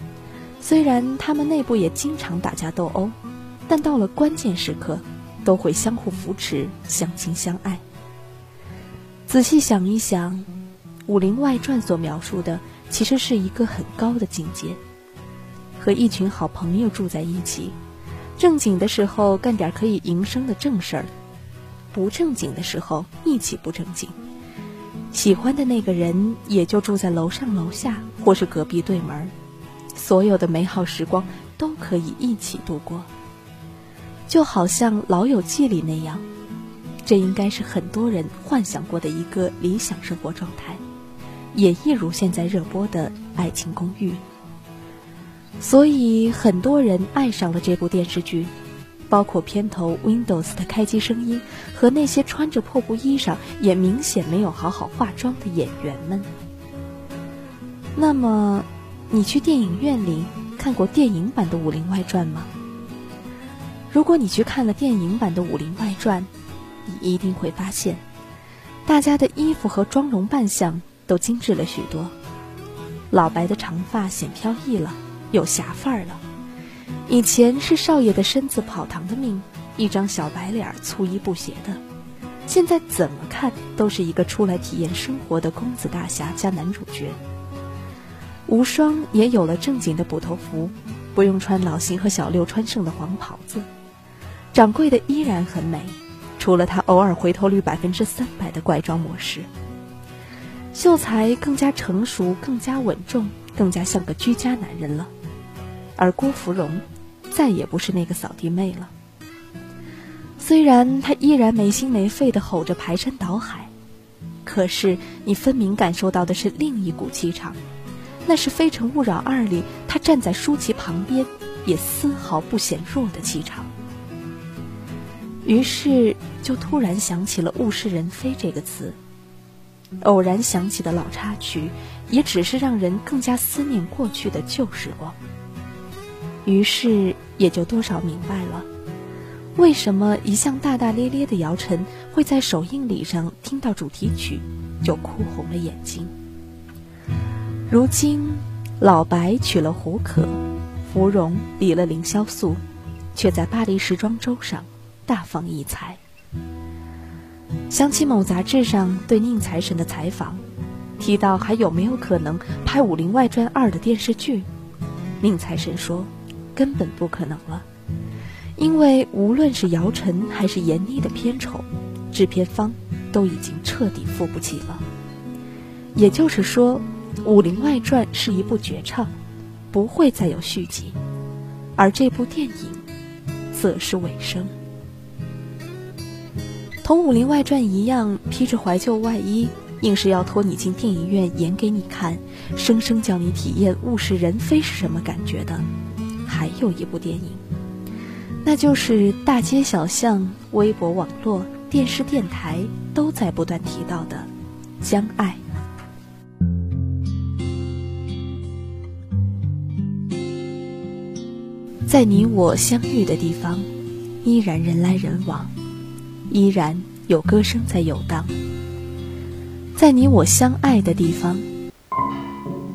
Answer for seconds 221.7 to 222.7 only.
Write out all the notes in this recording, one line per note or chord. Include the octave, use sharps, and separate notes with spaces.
C6
C#2 B5
C#3 F#3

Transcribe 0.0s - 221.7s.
虽然他们内部也经常打架斗殴，但到了关键时刻，都会相互扶持，相亲相爱。仔细想一想，《武林外传》所描述的其实是一个很高的境界，和一群好朋友住在一起。正经的时候干点可以营生的正事儿，不正经的时候一起不正经。喜欢的那个人也就住在楼上楼下，或是隔壁对门所有的美好时光都可以一起度过。就好像《老友记》里那样，这应该是很多人幻想过的一个理想生活状态，也一如现在热播的《爱情公寓》。所以很多人爱上了这部电视剧，包括片头 Windows 的开机声音 和那些穿着破布衣裳也明显没有好好化妆的演员们。那么，你去电影院里看过电影版的《武林外传》吗？如果你去看了电影版的《武林外传》，你一定会发现，大家的衣服和妆容扮相都精致了许多。老白的长发显飘逸了，有侠范儿了。以前是少爷的身子跑堂的命，一张小白脸，粗衣布鞋的。现在怎么看都是一个出来体验生活的公子大侠加男主角。无双也有了正经的捕头服，不用穿老邢和小六穿剩的黄袍子。掌柜的依然很美，除了他偶尔回头率百分之三百的怪装模式。秀才更加成熟，更加稳重，更加像个居家男人了。而郭芙蓉，再也不是那个扫地妹了。虽然她依然没心没肺的吼着排山倒海，可是你分明感受到的是另一股气场。那是《非诚勿扰二》里她站在舒淇旁边，也丝毫不显弱的气场。于是就突然想起了“物是人非”这个词。偶然想起的老插曲，也只是让人更加思念过去的旧时光。于是也就多少明白了，为什么一向大大咧咧的姚晨会在首映礼上听到主题曲就哭红了眼睛。如今，老白娶了胡可，芙蓉离了凌潇肃，却在巴黎时装周上大放异彩。想起某杂志上对宁财神的采访，提到还有没有可能拍《武林外传二》的电视剧，宁财神说，根本不可能了，因为无论是姚晨还是闫妮的片酬，制片方都已经彻底付不起了。也就是说。《武林外传》是一部绝唱，不会再有续集，而这部电影，则是尾声。同《武林外传》一样，披着怀旧外衣，硬是要拖你进电影院演给你看，生生叫你体验物是人非是什么感觉的，还有一部电影，那就是大街小巷、微博网络、电视电台都在不断提到的《将爱》。在你我相遇的地方，依然人来人往，依然有歌声在游荡。在你我相爱的地方，